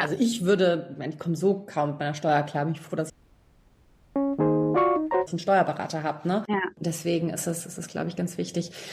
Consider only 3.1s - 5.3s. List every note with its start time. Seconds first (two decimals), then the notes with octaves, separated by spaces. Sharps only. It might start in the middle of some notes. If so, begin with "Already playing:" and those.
4.16 C#4
4.39 D#3 A#3 D#4 G#4 C5
4.74 F4 F#4 D5 F5 C#6
4.96 D#4
5.11 F#4 C5 C#5 A#5